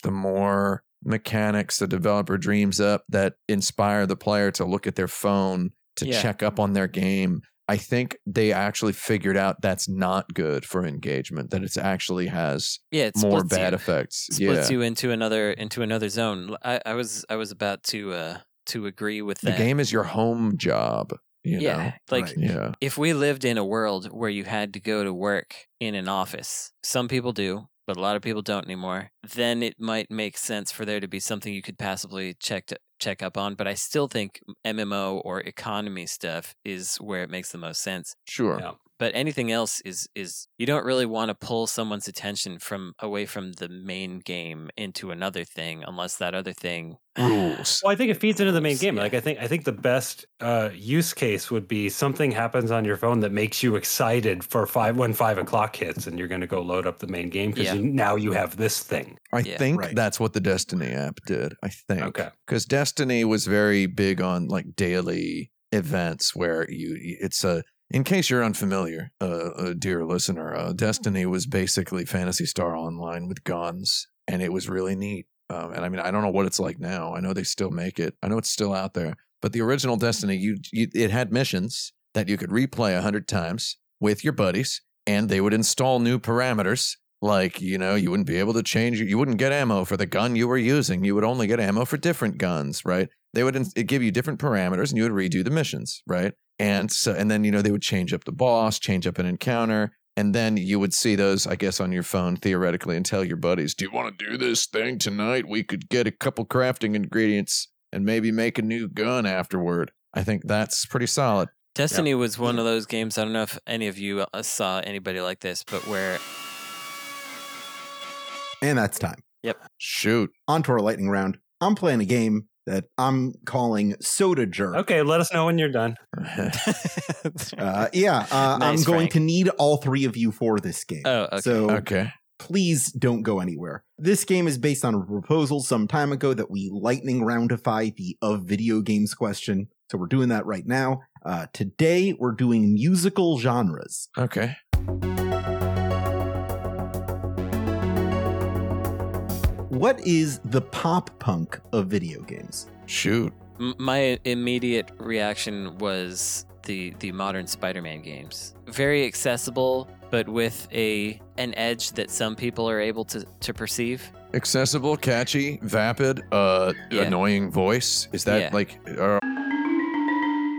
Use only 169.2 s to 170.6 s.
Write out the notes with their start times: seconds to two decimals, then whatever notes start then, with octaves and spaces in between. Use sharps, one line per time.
169.22 C4
169.37 C#4
169.51 D4
169.65 E4
169.79 D#4
169.94 D4
170.08 D#4
170.23 D4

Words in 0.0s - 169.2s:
the more mechanics the developer dreams up that inspire the player to look at their phone to Yeah. check up on their game, I think they actually figured out that's not good for engagement, that it actually has Yeah, more bad you. effects. Splits yeah. you into another into another zone. I, I was I was about to uh to agree with the game is your home job. You yeah, know? like yeah. if we lived in a world where you had to go to work in an office, some people do, but a lot of people don't anymore. Then it might make sense for there to be something you could passively check to, check up on. But I still think MMO or economy stuff is where it makes the most sense. Sure. But anything else is is you don't really want to pull someone's attention from away from the main game into another thing unless that other thing rules. Well, I think it feeds into the main game. Like I think I think the best uh, use case would be something happens on your phone that makes you excited for five when five o'clock hits, and you're going to go load up the main game because Yeah. now you have this thing. I Yeah. think Right. that's what the Destiny app did. I think. Okay. Because Destiny was very big on like daily events where you, it's a, in case you're unfamiliar, uh, uh, dear listener, uh, Destiny was basically Phantasy Star Online with guns, and it was really neat. Um, and I mean, I don't know what it's like now. I know they still make it. I know it's still out there. But the original Destiny, you, you it had missions that you could replay a hundred times with your buddies, and they would install new parameters. Like you know, you wouldn't be able to change. You wouldn't get ammo for the gun you were using. You would only get ammo for different guns, right? They would in- give you different parameters, and you would redo the missions, right? And so, and then you know they would change up the boss, change up an encounter, and then you would see those, I guess, on your phone theoretically, and tell your buddies, "Do you want to do this thing tonight? We could get a couple crafting ingredients and maybe make a new gun afterward." I think that's pretty solid. Destiny was one of those games. I don't know if any of you uh, saw anybody like this, but where And that's time. Yep. Shoot. On to our lightning round. I'm playing a game that I'm calling Soda Jerk. Okay, let us know when you're done. Uh, yeah, uh, I'm going Frank. to need all three of you for this game. Oh, okay. So Okay. please don't go anywhere. This game is based on a proposal some time ago that we lightning roundify the of video games question. So we're doing that right now. Uh, today we're doing musical genres. Okay. What is the pop punk of video games? Shoot. My immediate reaction was the the modern Spider-Man games. Very accessible, but with a an edge that some people are able to to perceive. Accessible, catchy, vapid, uh, Yeah. annoying voice. Is that Yeah. like are